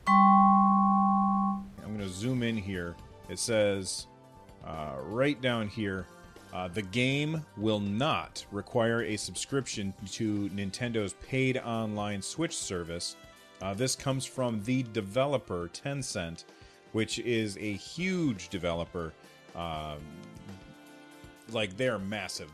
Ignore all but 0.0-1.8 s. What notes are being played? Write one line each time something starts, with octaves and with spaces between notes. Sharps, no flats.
G3 G5 C6 C#6